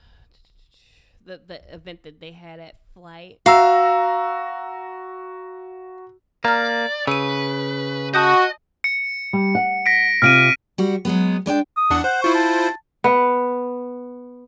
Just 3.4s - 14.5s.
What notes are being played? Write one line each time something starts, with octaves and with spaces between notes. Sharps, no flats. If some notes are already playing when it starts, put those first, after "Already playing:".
F#4 F5 A#5 E6
A#3 D5 A#5 F6
C#3 B4 E6 D#7
F#4 D#5 A5 D#6 G6
C#7
G3
F#5
A#6 B6 D7
C3 F4 F6 D7 D#7
G3 F#4
F#3 G#3 B3
G#3 D4 D5 G5
D#6
E2 D4 F#5
C5 F#5
E4 F4 C5 C#6
A5
B3